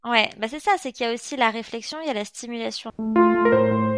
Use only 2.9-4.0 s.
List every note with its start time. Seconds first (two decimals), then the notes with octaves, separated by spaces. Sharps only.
2.99 A3
3.16 A3 F4
3.34 A3
3.45 A#4
3.52 A2 C5
3.71 A2